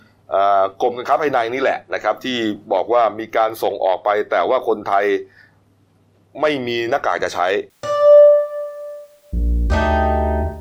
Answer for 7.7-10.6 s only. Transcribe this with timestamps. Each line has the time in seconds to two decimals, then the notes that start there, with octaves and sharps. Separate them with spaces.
7.83 D5
9.33 A#1
9.70 D2 A3 D#4 G4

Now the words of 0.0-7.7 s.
อกรมการค้าภายในนี่แหละนะครับ ที่บอกว่ามีการส่งออกไป แต่ว่าคนไทยไม่มีหน้ากากจะใช้